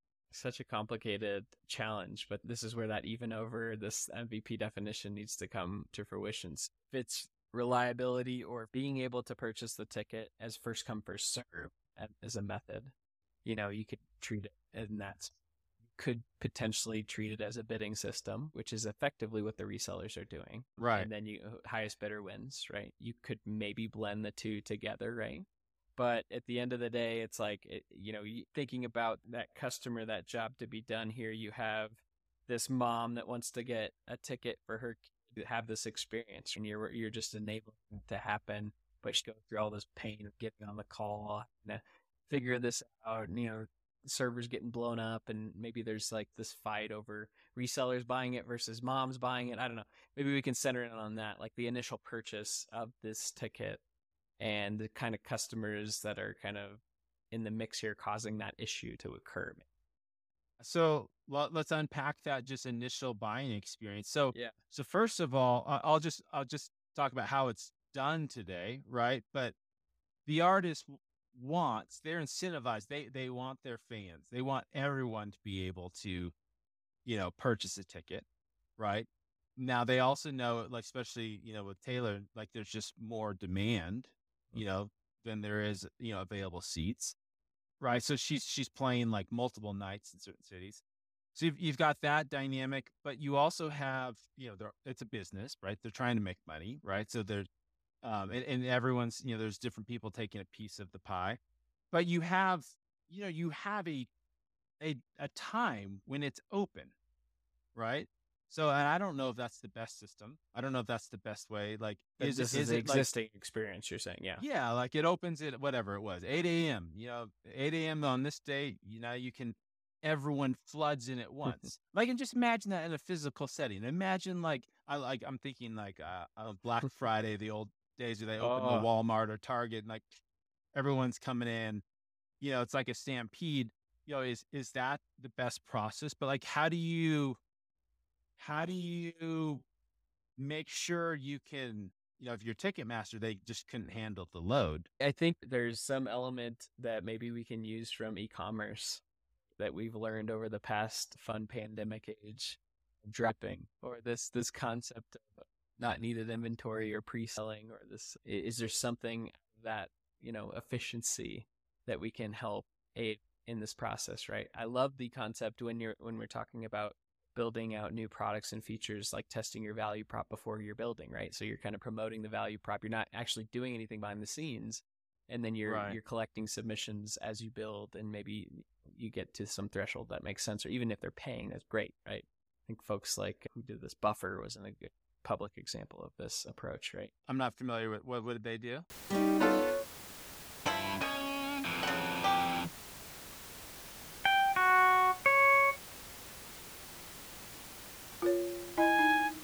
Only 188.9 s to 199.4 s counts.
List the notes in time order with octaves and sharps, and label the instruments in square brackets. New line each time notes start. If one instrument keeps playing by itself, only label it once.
[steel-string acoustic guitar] G3 C#4 D#4 [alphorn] G4
[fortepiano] B3 F4 A4 [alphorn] C#5
[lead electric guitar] G2 B5 [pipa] F3 E4
[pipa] B2 [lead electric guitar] C#4
[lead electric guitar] F2 E3
[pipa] C#3 F#5
G4
[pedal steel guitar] G5
F#4
C#5
[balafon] F4 A#4 C#5
[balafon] E4 D#5 B5 [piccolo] G#5
[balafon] D#4